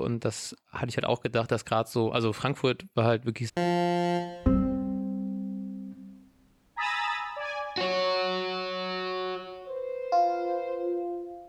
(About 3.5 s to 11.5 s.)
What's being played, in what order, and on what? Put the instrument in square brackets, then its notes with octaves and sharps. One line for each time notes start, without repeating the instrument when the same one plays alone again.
[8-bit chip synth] F3
[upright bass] G3 [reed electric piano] C4
[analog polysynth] G#5 A#5 B5 D#6 E6 A6
D5 G#5
[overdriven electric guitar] F#4 C#5
[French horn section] B4 C5
[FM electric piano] F4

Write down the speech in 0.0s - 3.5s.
und das hatte ich halt auch gedacht, dass gerade so, also Frankfurt war halt wirklich